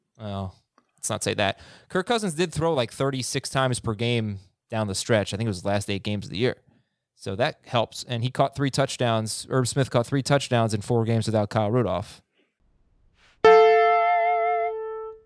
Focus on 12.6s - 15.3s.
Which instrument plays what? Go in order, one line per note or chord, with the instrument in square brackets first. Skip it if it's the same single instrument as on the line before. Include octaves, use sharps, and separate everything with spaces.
[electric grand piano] A4 [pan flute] F5